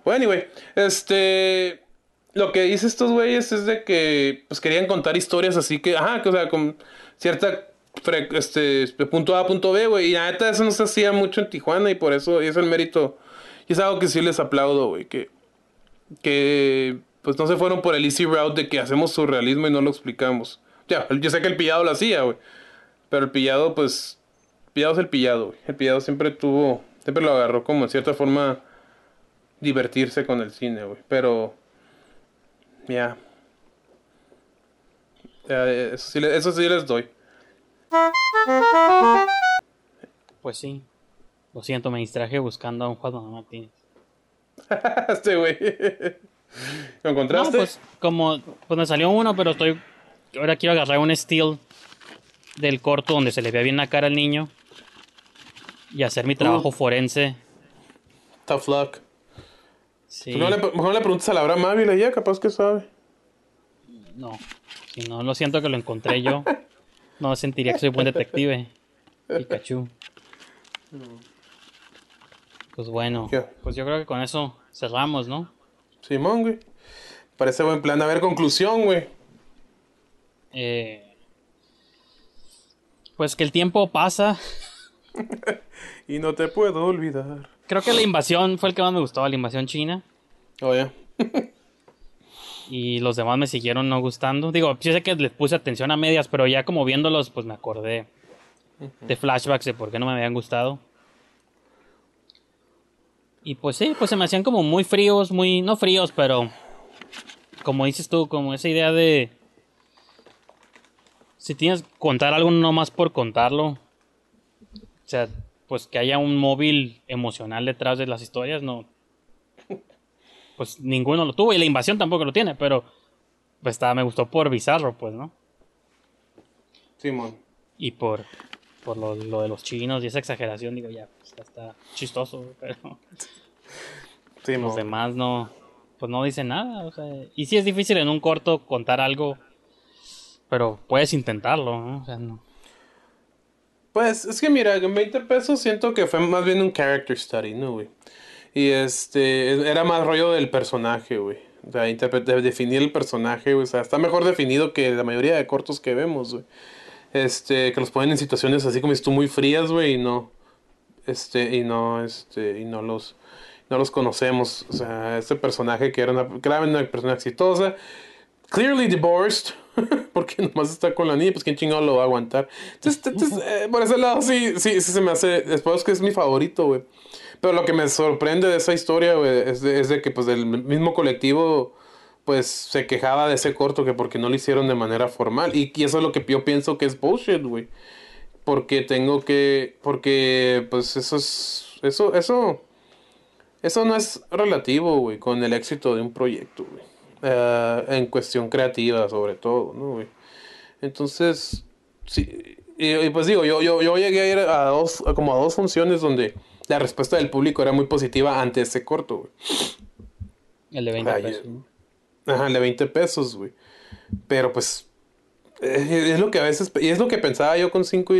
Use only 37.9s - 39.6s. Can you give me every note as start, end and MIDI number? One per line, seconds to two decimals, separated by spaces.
37.93 38.06 64
38.14 38.28 84
38.34 38.42 69
38.48 38.58 60
38.61 38.71 70
38.73 38.87 64
38.88 39.00 66
39.02 39.14 58
39.14 39.23 67
39.28 39.39 79
39.42 39.57 78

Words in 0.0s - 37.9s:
Bueno, anyway, este. Lo que dice estos güeyes es de que pues querían contar historias así que, ajá, que o sea, con cierta este punto A punto B, güey. Y la neta eso no se hacía mucho en Tijuana y por eso y es el mérito. Y es algo que sí les aplaudo, güey, que que pues no se fueron por el easy route de que hacemos surrealismo y no lo explicamos. Ya, yo sé que el pillado lo hacía, güey. Pero el pillado, pues. Pillado es el pillado, güey. El pillado siempre tuvo. Siempre lo agarró como en cierta forma. Divertirse con el cine, güey. Pero. Ya. Eso, sí, le- eso sí les doy.